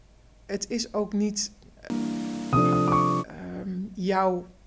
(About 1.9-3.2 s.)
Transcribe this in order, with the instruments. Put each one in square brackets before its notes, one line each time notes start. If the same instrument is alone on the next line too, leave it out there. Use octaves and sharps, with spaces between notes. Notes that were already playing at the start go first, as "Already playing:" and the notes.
Already playing: [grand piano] E3 G3 A#3 D4
C3 F3 A3 D4 D#6
D#6
D6
C#6